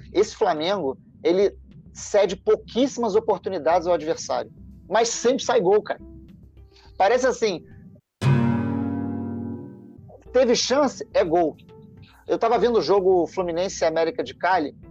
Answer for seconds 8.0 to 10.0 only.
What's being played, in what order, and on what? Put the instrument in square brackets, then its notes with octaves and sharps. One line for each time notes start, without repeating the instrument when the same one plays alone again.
[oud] G2 A#2 C#3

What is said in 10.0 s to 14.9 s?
teve chance, é gol. Eu tava vendo o jogo Fluminense América de Cali.